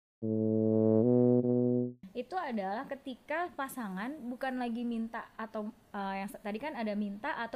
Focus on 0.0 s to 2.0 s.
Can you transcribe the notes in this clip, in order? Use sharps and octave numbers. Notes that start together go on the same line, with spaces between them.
A2
B2
B2